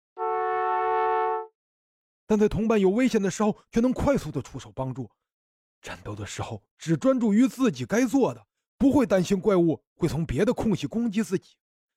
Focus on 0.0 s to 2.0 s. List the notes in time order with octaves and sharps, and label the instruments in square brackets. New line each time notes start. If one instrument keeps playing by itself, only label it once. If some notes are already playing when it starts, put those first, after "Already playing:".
[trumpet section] F#4 A4